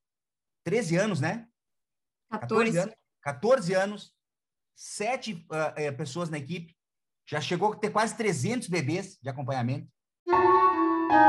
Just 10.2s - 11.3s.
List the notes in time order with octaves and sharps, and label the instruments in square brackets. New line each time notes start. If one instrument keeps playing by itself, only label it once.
[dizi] F4
[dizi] F#4 [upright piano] A5
[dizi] F#4
E4
[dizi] D#4 [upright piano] G#5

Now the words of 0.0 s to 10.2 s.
13 anos, né? 14, 14 anos. 14 anos sete uh, é, pessoas na equipe, já chegou a ter quase 300 bebês de acompanhamento.